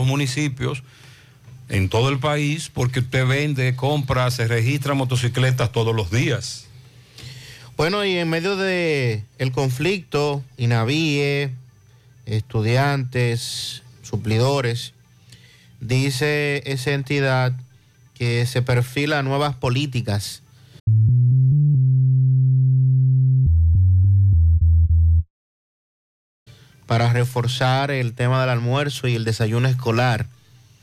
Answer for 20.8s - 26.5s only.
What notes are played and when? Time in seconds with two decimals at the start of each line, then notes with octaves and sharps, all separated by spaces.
20.87 A2
21.09 B2
21.31 C3
21.52 D3
21.74 C3
23.46 E2
23.75 F#2
24.04 G2
24.33 E2
24.61 E2
24.89 E2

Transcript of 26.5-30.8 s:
para reforzar el tema del almuerzo y el desayuno escolar